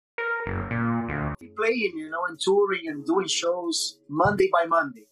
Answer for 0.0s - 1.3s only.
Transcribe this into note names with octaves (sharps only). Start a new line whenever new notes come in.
A#4
F#1
A#2
D2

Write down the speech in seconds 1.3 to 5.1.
We playing, you know, and touring and doing shows Monday by Monday.